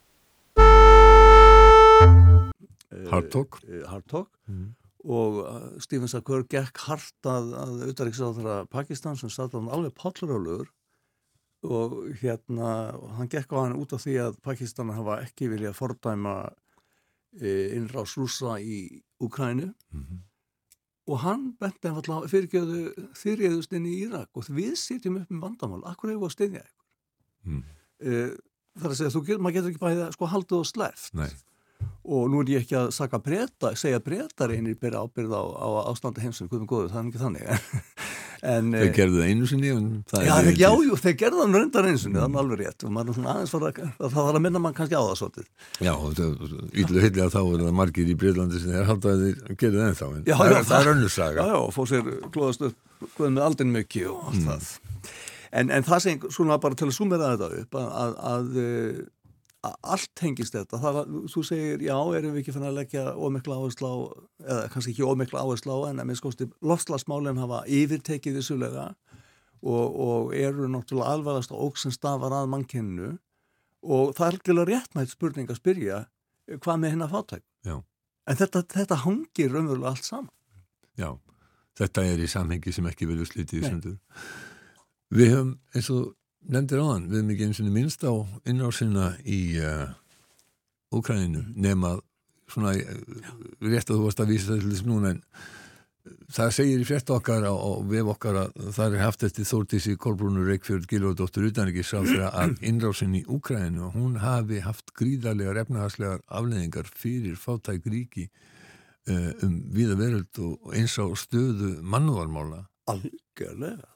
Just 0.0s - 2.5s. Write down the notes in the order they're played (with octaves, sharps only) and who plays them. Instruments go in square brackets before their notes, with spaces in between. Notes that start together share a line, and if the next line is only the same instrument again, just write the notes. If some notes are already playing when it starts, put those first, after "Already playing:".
[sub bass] G1 [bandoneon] A4
[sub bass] F2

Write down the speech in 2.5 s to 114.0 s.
Hartog eh, Hartog mm og uh, Stephen Sakur gekk hart að, að auðvitaðriksráðara Pakistan sem satt á hann alveg palluröflugur og hérna hann gekk á hann út af því að Pakistan hafa ekki vilja fordæma e, innráðs rúsa í Ukrænu mm -hmm. og hann benti einfallega fyrirgjöðu þyrriðust inn í Írak. Og við sitjum upp með vandamál, akkur hefur að steyðja eitthvað mm. e, þar að segja, þú, maður getur ekki bæðið að sko haldið og sleft Nei og nú er ég ekki að saka breyta, segja breytar einir byrja ábyrð á, á ástandi heimsum, guðum góður, það er ekki þannig. En, Þeir gerðu það einu sinni Já, já, jú, þeir gerðu það reyndar einu sinni, mm. er alveg rétt. Og maður er svona aðeins fara, það þarf að minna mann kannski á það svolítið. Já, yllu hillega þá er það margir í Breitlandi sem þeir halda að þeir gerðu það ennþá en já, það, já, það er önnur saga. Já, já, fóð sér glóðast upp glóðum með aldinn mykki og allt mm. það. En, en það sem, svona bara til að sumera þetta upp að, að, að allt hengist þetta. Það, þú segir já, erum við ekki fann að leggja ómikla áherslu á, eða kannski ekki ómikla áherslu á en að minn skoðst lofslagsmálinn hafa yfirtekið þessulega og, og eru náttúrulega alvarlegast og óksinn stafar að mannkennu og það er algjörlega réttmætt spurning að spyrja hvað með hennar fátæk já. en þetta, þetta hangir raunverulega allt saman. Já, þetta er í samhengi sem ekki verður slítið í sendur Við höfum eins og nefndir áðan, við erum ekki eins og minnst á innásina í uh, Úkræninu nema svona uh, rétt að þú varst að vísa þessu núna en það segir í frétt okkar á, á vef okkar að það er haft eftir Þórtísi Kolbrúnur Reykjörð Gilvardóttur utanrikis á því að innrásin í Úkræðinu og hún hafi haft gríðarlegar efnahagslegar afleðingar fyrir fátæk ríki uh, um viða veröld og eins á stöðu mannúarmála Algjörlega,